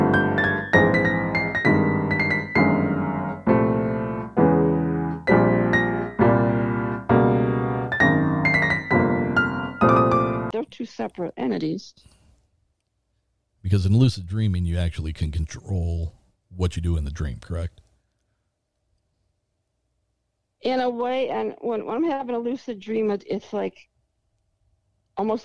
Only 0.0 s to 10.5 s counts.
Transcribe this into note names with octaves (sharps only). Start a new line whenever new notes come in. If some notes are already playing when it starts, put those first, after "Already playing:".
Already playing: G#1 G2 D3 F3 A3
G6
A6
G#6
A#1 G#2 E3 G#3 C4 A#6
B6
A#6
C7
A#6
G#1 G2 D#3 G#3 B6
B6
C7
B6
G1 F#2 D#3 G#3 C7
C2 A#2 F3 A3 C4
E2 C#3 E3 G#3 B3
A#1 A#2 G3 C4 B6
A#6
C2 A#2 G3 A#3
C#2 B2 G3 A#3
A6
G#1 F#2 D#3 A#6
C7
B6
A#6
B6
G1 F2 C3 F3 A#3 B6
F6
C2 A#2 F3 A3 C4 D#6
D6
D#6
D6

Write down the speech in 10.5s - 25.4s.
they're two separate entities. because in lucid dreaming, you actually can control what you do in the dream. Correct? In a way and when, when i'm having a lucid dream it, it's like almost